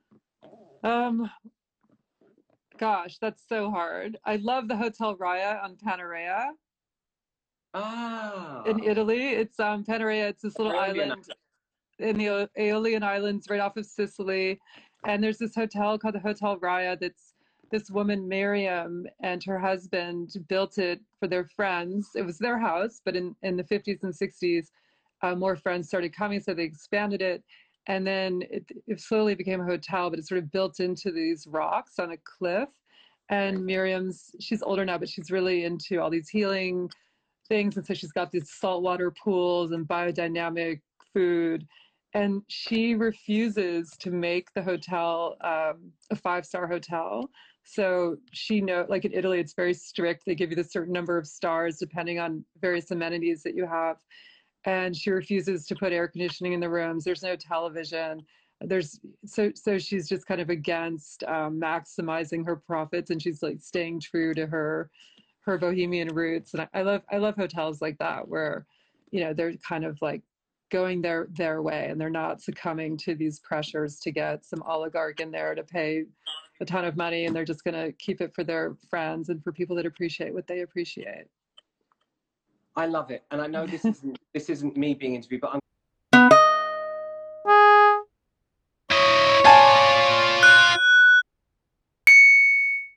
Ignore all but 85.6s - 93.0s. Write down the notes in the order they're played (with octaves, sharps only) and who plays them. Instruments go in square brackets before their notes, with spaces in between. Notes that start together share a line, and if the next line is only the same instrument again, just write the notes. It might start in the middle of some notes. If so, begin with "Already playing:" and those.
[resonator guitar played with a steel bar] B3
D#5
[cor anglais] G#4
[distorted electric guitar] E4 D#5 [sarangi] C#5
[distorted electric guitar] F4 D5 [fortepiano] G#5 A5
[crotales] F#6
[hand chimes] C#7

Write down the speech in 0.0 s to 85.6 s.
Um, gosh, that's so hard. I love the Hotel Raya on Panarea Ah. in Italy. It's um Panarea. It's this little island in the Aeolian Islands, right off of Sicily. And there's this hotel called the Hotel Raya. That's this woman Miriam and her husband built it for their friends. It was their house, but in in the 50s and 60s, uh, more friends started coming, so they expanded it. And then it, it slowly became a hotel, but it's sort of built into these rocks on a cliff. And Miriam's, she's older now, but she's really into all these healing things. And so she's got these saltwater pools and biodynamic food. And she refuses to make the hotel um, a five star hotel. So she know, like in Italy, it's very strict. They give you the certain number of stars depending on various amenities that you have. And she refuses to put air conditioning in the rooms. There's no television. There's so so she's just kind of against um, maximizing her profits, and she's like staying true to her her bohemian roots. And I, I love I love hotels like that where, you know, they're kind of like going their their way and they're not succumbing to these pressures to get some oligarch in there to pay a ton of money and they're just going to keep it for their friends and for people that appreciate what they appreciate I love it, and I know this isn't this isn't me being interviewed, but I'm